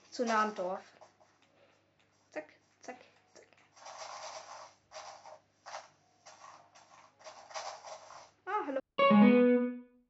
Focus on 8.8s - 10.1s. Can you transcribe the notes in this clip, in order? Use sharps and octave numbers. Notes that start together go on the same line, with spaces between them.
C#5
G#3
B3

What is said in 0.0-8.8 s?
zu nah am Dorf. Zack, zack, zack. hallo